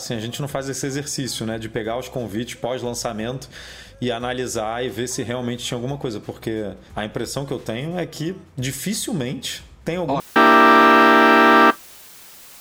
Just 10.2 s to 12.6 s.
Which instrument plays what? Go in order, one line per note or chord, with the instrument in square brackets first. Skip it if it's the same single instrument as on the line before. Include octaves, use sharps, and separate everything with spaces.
[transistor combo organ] A#3 D4 E4 G4